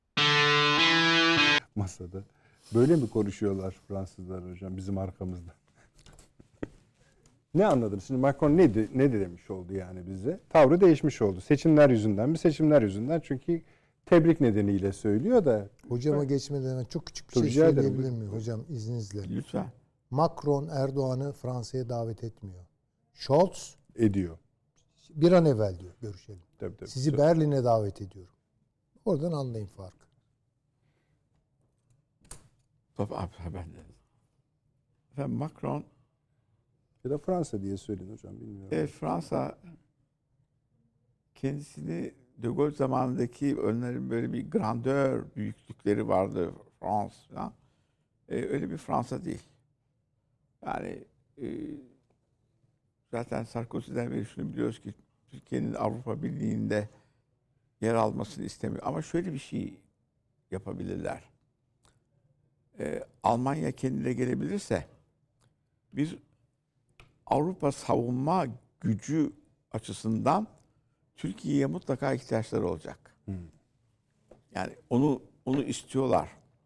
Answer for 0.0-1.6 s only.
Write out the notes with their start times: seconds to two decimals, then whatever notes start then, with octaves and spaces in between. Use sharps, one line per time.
0.18 D3
0.78 E3
1.38 D3